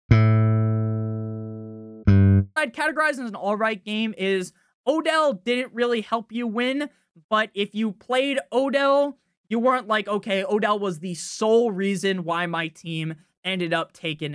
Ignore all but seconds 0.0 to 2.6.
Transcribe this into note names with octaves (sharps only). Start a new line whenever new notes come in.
A2
G2